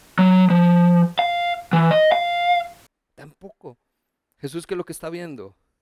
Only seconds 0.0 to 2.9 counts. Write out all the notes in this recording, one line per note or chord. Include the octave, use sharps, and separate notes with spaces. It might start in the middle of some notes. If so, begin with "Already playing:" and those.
F#3
F3
F5
E3
D#5
F5